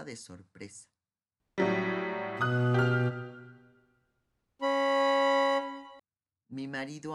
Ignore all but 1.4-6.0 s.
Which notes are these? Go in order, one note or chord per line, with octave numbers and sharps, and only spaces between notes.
A2 F#3 G3
B2 D#6 F#6
G4 F6
C#4 B5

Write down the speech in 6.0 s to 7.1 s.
Mi marido